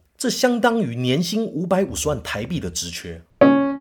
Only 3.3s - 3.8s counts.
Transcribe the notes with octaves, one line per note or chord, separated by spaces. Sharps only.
C#4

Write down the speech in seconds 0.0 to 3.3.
这相当于年薪五百五十万台币的职缺。